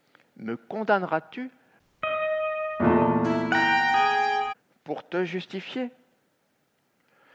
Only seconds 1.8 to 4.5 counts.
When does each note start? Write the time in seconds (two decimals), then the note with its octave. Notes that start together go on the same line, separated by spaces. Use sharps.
2.03 D#5
2.80 E2 A#2 A3
3.25 E4
3.52 F#5 G5 A#5
3.94 G#4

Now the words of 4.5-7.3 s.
pour te justifier?